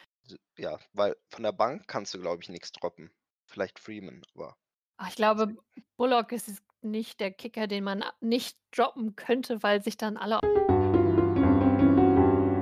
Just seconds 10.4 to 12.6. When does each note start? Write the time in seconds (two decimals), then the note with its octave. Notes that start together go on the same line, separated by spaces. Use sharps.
10.43 G#4
10.55 G4
10.69 G2 F#4
10.94 F4
11.05 E3
11.18 F4
11.36 C#4
11.43 G2 C4
11.61 C4
11.79 E3 C#4
11.97 F#4
12.16 G2 G4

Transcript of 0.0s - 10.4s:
Ja, weil von der Bank kannst du, glaube ich, nichts droppen. Vielleicht Freeman, aber. Ah, ich glaube, Bullock ist es nicht der Kicker, den man nicht droppen könnte, weil sich dann alle